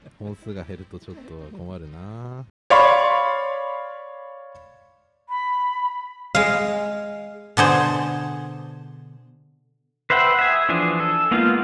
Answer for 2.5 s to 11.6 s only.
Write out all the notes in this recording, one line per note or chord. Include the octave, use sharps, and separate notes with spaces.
C#5 D5 F5 B5 C6
B5
G#3 F5
B2 D3 G#4 C5
B4 C5 E5 F#5 G5
G#4 E5
E3 F3 D4 G#4
A4
G#3 A#3 B3 D#4 F4